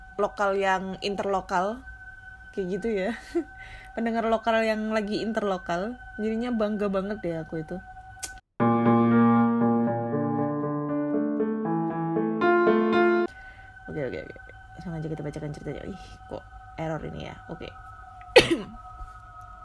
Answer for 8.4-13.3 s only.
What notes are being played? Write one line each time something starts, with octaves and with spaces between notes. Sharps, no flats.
A#2
A#2
A#3
A#3
A#2
A#2
D3
D3
D3
D4
A3
A3
E3
E3
A3
F4
A3
F4